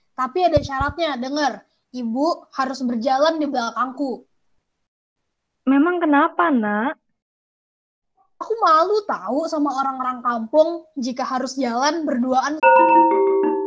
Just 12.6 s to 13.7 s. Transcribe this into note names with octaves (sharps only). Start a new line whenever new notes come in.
C5 A#5
E4 B5
A#5
E4
G4
G4
D#4